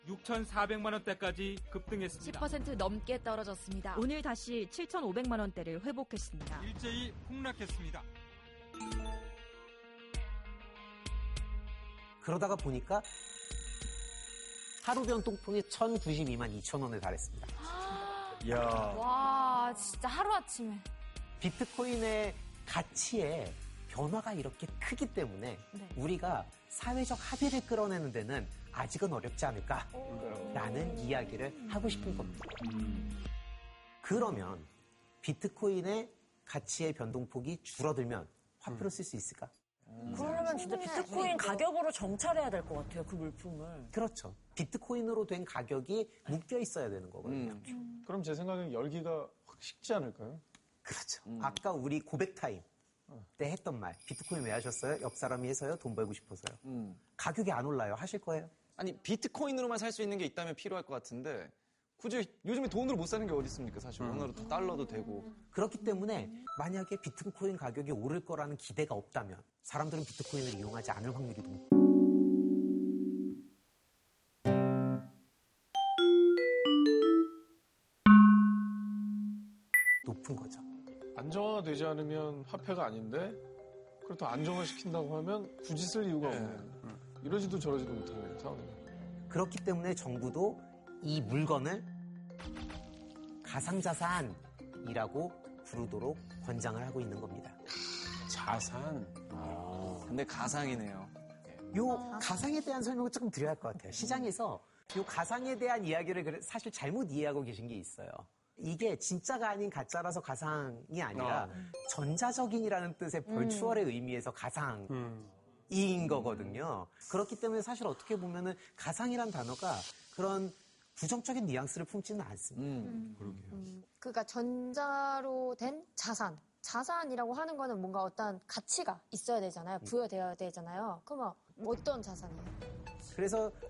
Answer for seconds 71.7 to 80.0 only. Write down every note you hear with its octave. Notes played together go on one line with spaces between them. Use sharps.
G3 B3 C#4 D4 F#4
C3 G3
G5
F4
B4
D4
A4
E4
G#3
B6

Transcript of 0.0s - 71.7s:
6,400만 원대까지 급등했습니다. 10% 넘게 떨어졌습니다. 오늘 다시 7,500만 원대를 회복했습니다. 일제히 폭락했습니다. 그러다가 보니까 하루 변동폭이 1,092만 2천 원에 달했습니다. 이야. 와, 진짜 하루아침에. 비트코인의 가치에 변화가 이렇게 크기 때문에 네. 우리가 사회적 합의를 끌어내는 데는 아직은 어렵지 않을까라는 이야기를 하고 싶은 겁니다. 그러면 비트코인의 가치의 변동폭이 줄어들면 화폐로 쓸 수 있을까? 그러면 진짜 비트코인 가격으로 정찰해야 될 것 같아요, 그 물품을. 그렇죠. 비트코인으로 된 가격이 묶여 있어야 되는 거거든요. 그럼 제 생각엔 열기가 확 식지 않을까요? 그렇죠. 아까 우리 고백 타임 때 했던 말, 비트코인 왜 하셨어요? 옆 사람이 해서요? 돈 벌고 싶어서요? 가격이 안 올라요. 하실 거예요? 아니, 비트코인으로만 살 수 있는 게 있다면 필요할 것 같은데, 굳이 요즘에 돈으로 못 사는 게 어디 있습니까? 사실 원화로 다 달러도 되고. 그렇기 때문에 만약에 비트코인 가격이 오를 거라는 기대가 없다면 사람들은 비트코인을 이용하지 않을 확률이 높-